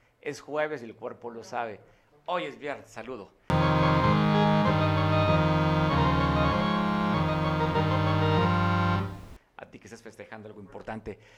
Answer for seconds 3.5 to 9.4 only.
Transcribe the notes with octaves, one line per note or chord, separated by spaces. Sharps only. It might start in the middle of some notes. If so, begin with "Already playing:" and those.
Already playing: F2 C3 D#3
C#5
C#5
G#2 D#3 C5
G#4
G2 D#3 C5
D#5
C#5
D#5
F2 D#3
D#2 C#3 F3 C#5
A#4
C5
C#5
D#5
C#5
G#2 F3 C5
C#5
F2 D#3 C#5
D#5
C#5
A#4
G2 D#3 A#4
C5
C#5
A#4
G2 F3